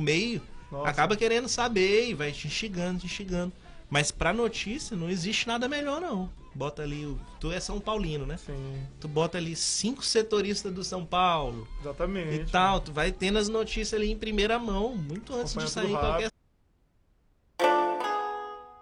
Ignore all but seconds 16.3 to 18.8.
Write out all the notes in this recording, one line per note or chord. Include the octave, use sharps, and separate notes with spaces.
F3 A3 D4
B3 G#4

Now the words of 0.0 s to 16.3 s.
meio, Nossa. acaba querendo saber e vai te instigando, te instigando. Mas pra notícia não existe nada melhor, não. Bota ali, o- tu é São Paulino, né? Sim, Tu bota ali cinco setoristas do São Paulo, exatamente. e tal, tu vai tendo as notícias ali em primeira mão, muito antes de sair em qualquer